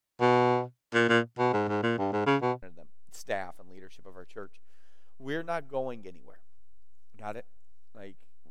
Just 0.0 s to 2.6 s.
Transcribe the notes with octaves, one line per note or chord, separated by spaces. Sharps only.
B2
A#2
A#2
B2
G#2
G#2
A#2
G2
G#2
C#3
B2